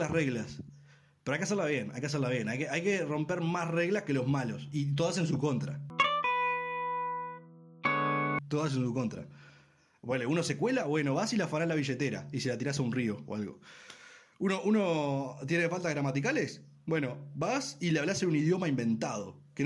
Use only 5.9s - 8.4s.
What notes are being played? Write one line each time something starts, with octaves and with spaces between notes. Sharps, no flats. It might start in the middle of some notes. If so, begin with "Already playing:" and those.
Already playing: E3 B3
C#5
D5
B4
D3 G#3 B3 C#5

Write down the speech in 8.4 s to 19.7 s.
Todas en su contra. Bueno, uno se cuela, bueno, vas y la farás la billetera y se la tirás a un río o algo. Uno, uno tiene faltas gramaticales, bueno, vas y le hablas en un idioma inventado, que